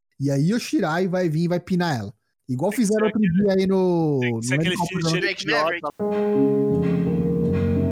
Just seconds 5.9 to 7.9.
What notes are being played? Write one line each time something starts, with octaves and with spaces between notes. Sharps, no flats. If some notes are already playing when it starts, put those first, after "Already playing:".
G#3
C#3
F1
D#2
F#1
C3